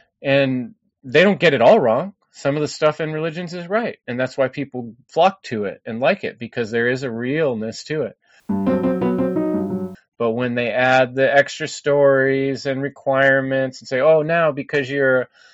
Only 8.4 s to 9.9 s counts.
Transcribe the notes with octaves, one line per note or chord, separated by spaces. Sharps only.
G2
F#3 C4
F#3 C4
F#3 B3
F#3 C4
F#3 D#4
G2
F#3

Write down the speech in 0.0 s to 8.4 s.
And they don't get it all wrong. some of the stuff in religions is right, and that's why people flock to it and like it because there is a realness to it.